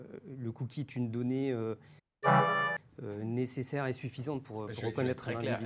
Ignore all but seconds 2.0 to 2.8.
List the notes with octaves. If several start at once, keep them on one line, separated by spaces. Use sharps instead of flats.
C#3 E3 G3 D5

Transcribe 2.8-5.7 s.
euh, nécessaire et suffisante pour, pour Je- je vais être reconnaître très un clair.